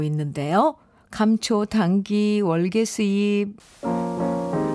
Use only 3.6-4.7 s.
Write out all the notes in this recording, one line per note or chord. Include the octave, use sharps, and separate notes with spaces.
F3 A#3 C#4
F3 A#3 C#4
D#3 G#3 C4 D#4 G4